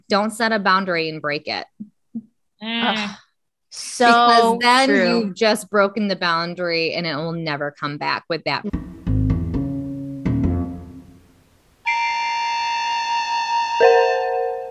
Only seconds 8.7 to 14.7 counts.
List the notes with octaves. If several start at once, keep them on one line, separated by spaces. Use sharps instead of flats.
E4
G#1
E2
C#3
D#1
F2
A5 A#5 C7 D7
A#4 C5 F#5